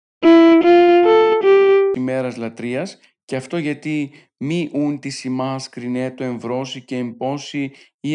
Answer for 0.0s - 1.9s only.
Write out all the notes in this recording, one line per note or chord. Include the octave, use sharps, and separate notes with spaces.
E4
F4
A4
G4